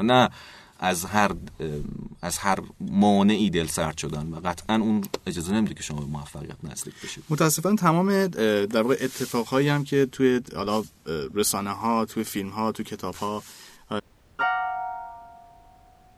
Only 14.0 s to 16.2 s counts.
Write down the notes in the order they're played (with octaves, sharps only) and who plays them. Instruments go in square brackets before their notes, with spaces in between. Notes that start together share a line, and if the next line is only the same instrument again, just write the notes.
[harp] F5 F#5 A#5 D6 F6